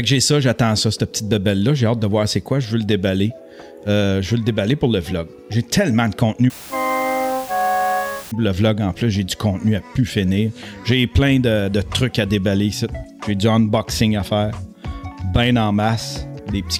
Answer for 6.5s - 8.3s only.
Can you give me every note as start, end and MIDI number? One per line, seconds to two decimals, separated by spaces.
6.73 7.43 60
6.73 7.30 63
6.73 7.30 84
7.49 8.18 56
7.49 8.18 73
7.49 8.01 78